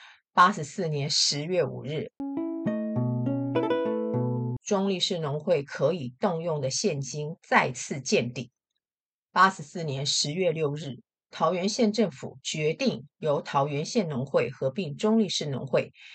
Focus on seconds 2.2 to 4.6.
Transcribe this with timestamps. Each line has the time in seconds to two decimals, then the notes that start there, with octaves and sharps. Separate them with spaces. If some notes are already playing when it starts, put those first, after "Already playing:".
Already playing: C#4
2.37 E4
2.66 A3 D#5
2.96 B2
3.26 C#4
3.55 E4 B4
3.63 A4
3.70 B4
3.85 A3
4.14 B2